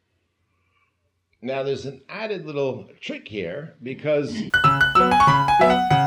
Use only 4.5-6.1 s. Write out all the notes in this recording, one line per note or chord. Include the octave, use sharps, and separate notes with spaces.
F#6
C#3 E6
F#6
F#3 B3 E6
G#5
C#6
C#3 B5
G#5
F#3 B3 E5
F#5
C#3 F#5